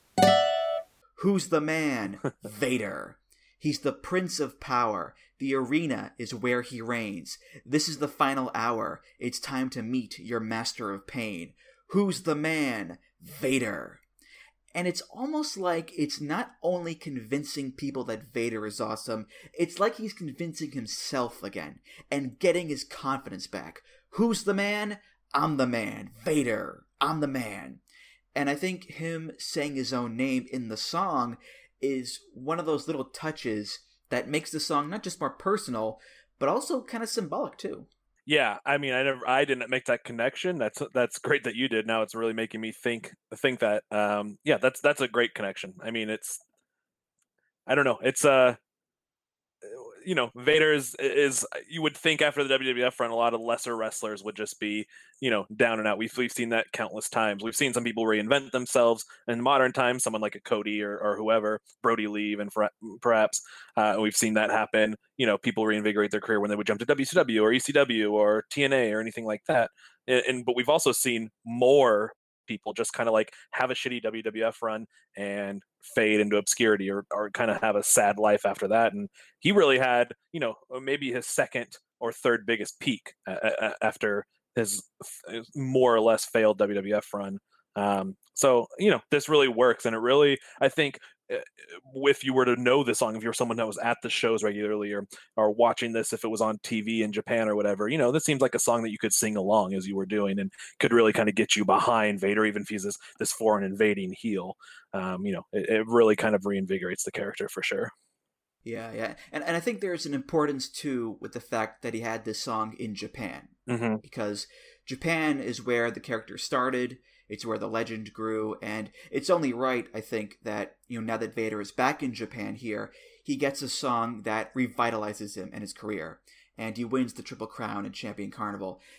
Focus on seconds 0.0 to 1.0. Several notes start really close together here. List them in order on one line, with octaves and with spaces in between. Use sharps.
F#5 D5 E5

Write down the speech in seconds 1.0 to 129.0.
Who's the man? Vader. He's the Prince of Power. The arena is where he reigns. This is the final hour. It's time to meet your master of pain. Who's the man? Vader. And it's almost like it's not only convincing people that Vader is awesome, it's like he's convincing himself again and getting his confidence back. Who's the man? I'm the man. Vader. I'm the man. And I think him saying his own name in the song is one of those little touches that makes the song not just more personal, but also kind of symbolic too. Yeah, I mean, I never, I didn't make that connection. That's that's great that you did. Now it's really making me think think that. Um, yeah, that's that's a great connection. I mean, it's, I don't know, it's uh you know, Vader is, is you would think after the WWF run, a lot of lesser wrestlers would just be, you know, down and out. We've we've seen that countless times. We've seen some people reinvent themselves in modern times. Someone like a Cody or, or whoever, Brodie Lee, and perhaps uh, we've seen that happen. You know, people reinvigorate their career when they would jump to WCW or ECW or TNA or anything like that. And, and but we've also seen more people just kind of like have a shitty WWF run and fade into obscurity or, or kind of have a sad life after that. And he really had, you know, uh, maybe his second or third biggest peak uh, uh, uh after his more or less failed WWF run. Um, so you know this really works, and it really I think uh, if you were to know the song, if you're someone that was at the shows regularly or or watching this, if it was on TV in Japan or whatever, you know, this seems like a song that you could sing along as you were doing, and could really kind of get you behind Vader, even if he's this this foreign invading heel. Um, you know, it, it really kind of reinvigorates the character for sure. Yeah, yeah, and and I think there's an importance too with the fact that he had this song in Japan mm-hmm. because Japan is where the character started. It's where the legend grew, and it's only right, I think, that you know now that Vader is back in Japan here, he gets a song that revitalizes him and his career, and he wins the Triple Crown and Champion Carnival.